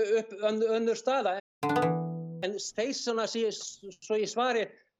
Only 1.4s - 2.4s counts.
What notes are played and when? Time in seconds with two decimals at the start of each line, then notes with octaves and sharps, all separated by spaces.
1.63 D3
1.69 D4
1.76 B3
1.82 E3